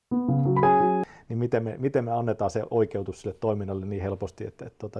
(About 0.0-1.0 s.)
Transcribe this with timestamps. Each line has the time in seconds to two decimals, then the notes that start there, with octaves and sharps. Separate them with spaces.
0.11 B3
0.28 C#3
0.45 F#3
0.56 B5
0.63 C#4 G#4 G#5
0.80 F#3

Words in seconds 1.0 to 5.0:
niin miten, me, miten me annetaan se oikeutus sille toiminnalle niin helposti, että, että, että